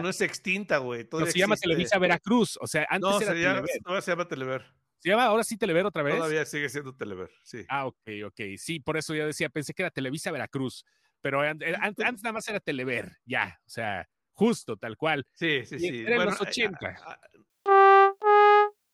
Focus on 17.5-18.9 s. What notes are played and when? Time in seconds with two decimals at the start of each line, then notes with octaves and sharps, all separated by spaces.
17.67 G4
18.24 G#4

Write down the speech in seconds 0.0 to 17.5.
No, no es extinta, güey. No, se llama. Televisa Veracruz, o sea, antes No, era se llama, Telever. todavía se llama Telever. ¿Se llama ahora sí Telever otra vez? Todavía sigue siendo Telever, sí. Ah, ok, ok. Sí, por eso yo decía, pensé que era Televisa Veracruz, pero eh, an- antes, nada más era Telever, ya, o sea, justo, tal cual. Sí, sí, sí. era en los ahí- 80.